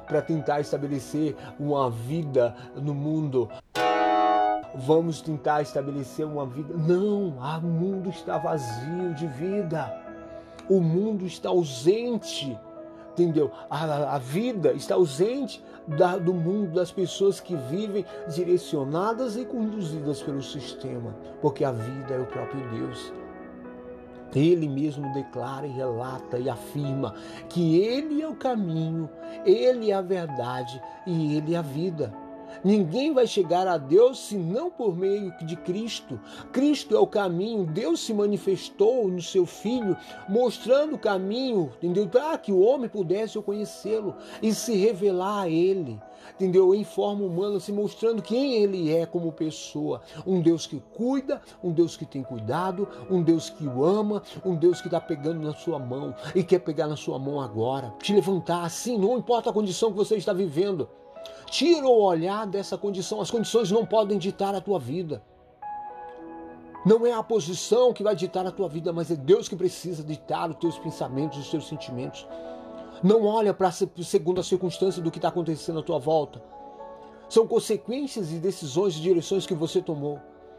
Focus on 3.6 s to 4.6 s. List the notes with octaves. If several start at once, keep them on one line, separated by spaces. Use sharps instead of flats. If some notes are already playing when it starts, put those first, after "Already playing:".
E3 A3 D#4 G#4 F#5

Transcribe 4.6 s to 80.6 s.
Vamos tentar estabelecer uma vida. Não, o mundo está vazio de vida. O mundo está ausente entendeu? A, a, vida está ausente da, do mundo das pessoas que vivem direcionadas e conduzidas pelo sistema, porque a vida é o próprio Deus. Ele mesmo declara e relata e afirma que Ele é o caminho, Ele é a verdade e Ele é a vida. Ninguém vai chegar a Deus senão por meio de Cristo. Cristo é o caminho. Deus se manifestou no seu Filho, mostrando o caminho, entendeu? Para que o homem pudesse conhecê-lo e se revelar a Ele, entendeu? Em forma humana, se mostrando quem Ele é como pessoa. Um Deus que cuida, um Deus que tem cuidado, um Deus que o ama, um Deus que está pegando na sua mão e quer pegar na sua mão agora, te levantar assim, não importa a condição que você está vivendo. Tira o olhar dessa condição. As condições não podem ditar a tua vida. Não é a posição que vai ditar a tua vida, mas é Deus que precisa ditar os teus pensamentos, os teus sentimentos. Não olha para segundo a circunstância do que está acontecendo à tua volta. São consequências e decisões e direções que você tomou.